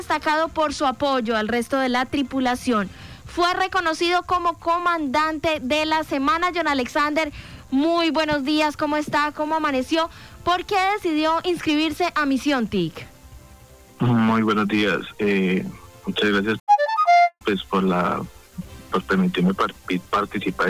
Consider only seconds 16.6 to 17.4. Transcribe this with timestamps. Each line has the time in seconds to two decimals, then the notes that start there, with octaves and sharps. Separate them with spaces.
16.68 G#5
16.78 D5
16.87 A5
16.97 D#6
17.06 F5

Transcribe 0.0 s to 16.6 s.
destacado por su apoyo al resto de la tripulación. Fue reconocido como comandante de la semana, John Alexander. Muy buenos días, ¿cómo está? ¿Cómo amaneció? ¿Por qué decidió inscribirse a Misión TIC? Muy buenos días. Eh, muchas gracias